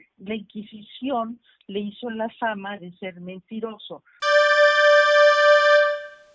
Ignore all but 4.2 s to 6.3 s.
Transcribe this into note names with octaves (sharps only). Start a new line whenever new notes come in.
D5 G6 A6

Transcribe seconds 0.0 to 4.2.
la Inquisición le hizo la fama de ser mentiroso.